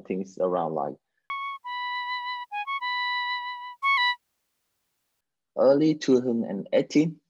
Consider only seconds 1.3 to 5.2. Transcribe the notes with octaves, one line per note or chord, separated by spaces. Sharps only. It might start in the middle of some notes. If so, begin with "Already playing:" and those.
Already playing: C#6
B5
G#5
C#6
B5
C#6
B5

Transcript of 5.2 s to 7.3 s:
early 2018.